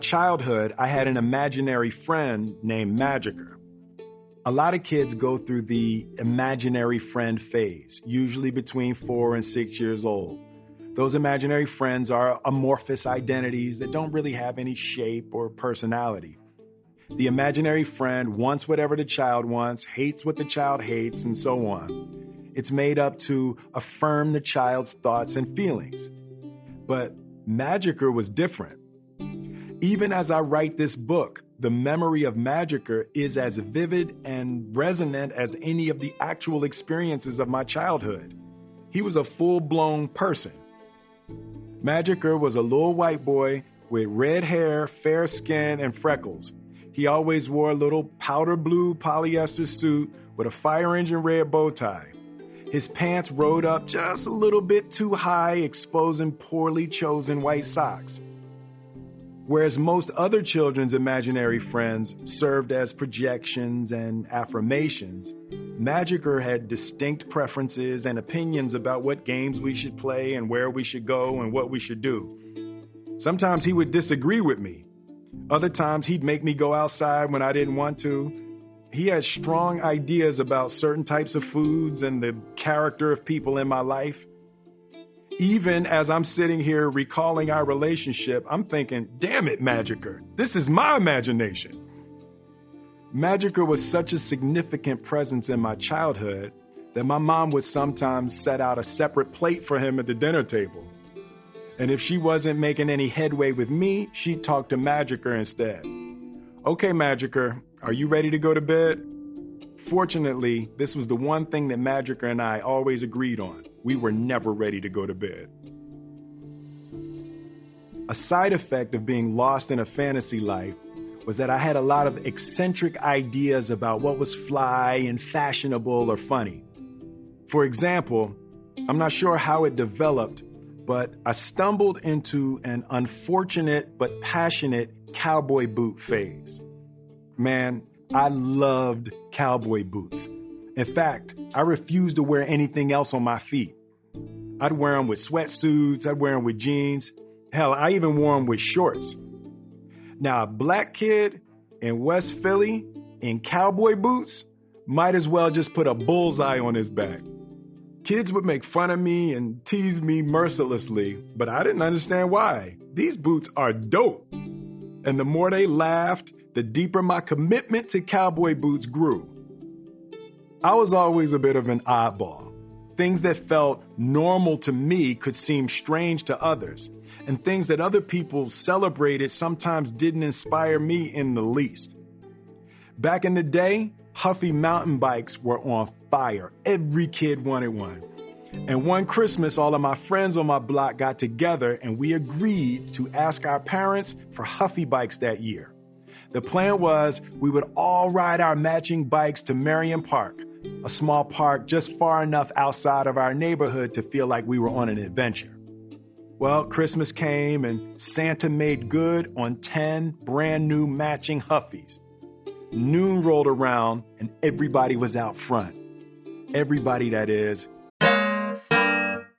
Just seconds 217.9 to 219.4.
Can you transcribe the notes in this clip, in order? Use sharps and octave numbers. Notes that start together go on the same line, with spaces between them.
G#3 A#3 C#5 F5
G2 A#3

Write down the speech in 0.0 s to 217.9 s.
childhood, I had an imaginary friend named Magicker. A lot of kids go through the imaginary friend phase, usually between four and six years old. Those imaginary friends are amorphous identities that don't really have any shape or personality. The imaginary friend wants whatever the child wants, hates what the child hates, and so on. It's made up to affirm the child's thoughts and feelings. But Magicker was different. Even as I write this book, the memory of Magicker is as vivid and resonant as any of the actual experiences of my childhood. He was a full blown person. Magicker was a little white boy with red hair, fair skin, and freckles. He always wore a little powder blue polyester suit with a fire engine red bow tie. His pants rode up just a little bit too high, exposing poorly chosen white socks. Whereas most other children's imaginary friends served as projections and affirmations, Magicker had distinct preferences and opinions about what games we should play and where we should go and what we should do. Sometimes he would disagree with me. Other times he'd make me go outside when I didn't want to. He had strong ideas about certain types of foods and the character of people in my life. Even as I'm sitting here recalling our relationship, I'm thinking, damn it, Magicker, this is my imagination. Magicker was such a significant presence in my childhood that my mom would sometimes set out a separate plate for him at the dinner table. And if she wasn't making any headway with me, she'd talk to Magicker instead. Okay, Magicker, are you ready to go to bed? Fortunately, this was the one thing that Magicker and I always agreed on we were never ready to go to bed. A side effect of being lost in a fantasy life was that I had a lot of eccentric ideas about what was fly and fashionable or funny. For example, I'm not sure how it developed, but I stumbled into an unfortunate but passionate cowboy boot phase. Man, I loved cowboy boots. In fact, I refused to wear anything else on my feet. I'd wear them with sweatsuits, I'd wear them with jeans. Hell, I even wore them with shorts. Now, a black kid in West Philly in cowboy boots might as well just put a bullseye on his back. Kids would make fun of me and tease me mercilessly, but I didn't understand why. These boots are dope. And the more they laughed, the deeper my commitment to cowboy boots grew. I was always a bit of an oddball. Things that felt normal to me could seem strange to others, and things that other people celebrated sometimes didn't inspire me in the least. Back in the day, Huffy mountain bikes were on fire. Every kid wanted one. And one Christmas, all of my friends on my block got together and we agreed to ask our parents for Huffy bikes that year. The plan was we would all ride our matching bikes to Marion Park, a small park just far enough outside of our neighborhood to feel like we were on an adventure. Well, Christmas came and Santa made good on 10 brand new matching Huffies. Noon rolled around and everybody was out front. Everybody, that is,